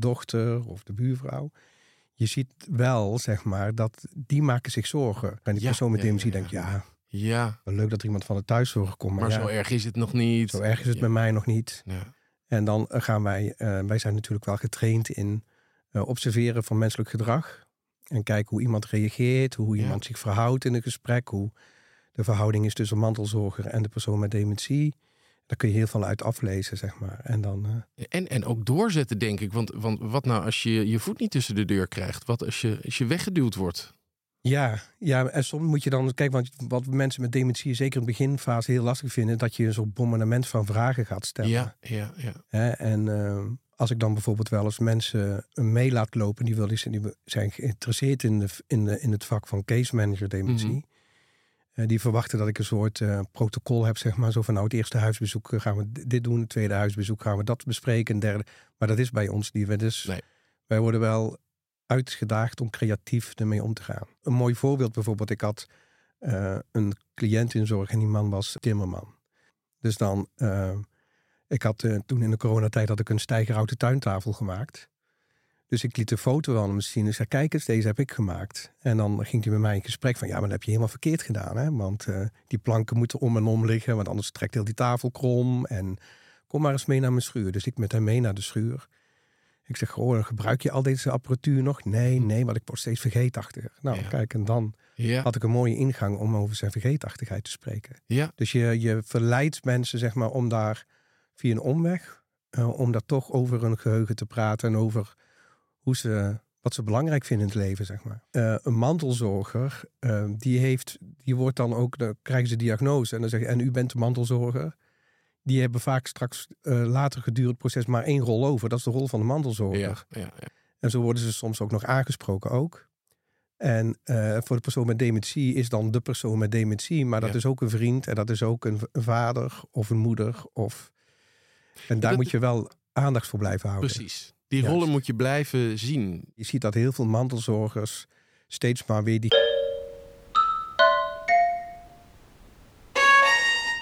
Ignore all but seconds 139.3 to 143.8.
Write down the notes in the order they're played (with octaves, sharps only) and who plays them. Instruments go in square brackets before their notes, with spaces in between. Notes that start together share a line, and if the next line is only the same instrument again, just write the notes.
[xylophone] A#4 C#5 D5
D#6 E6
D5 E5 C6 F#6
F5 A#6 C#7
[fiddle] C#5
A#5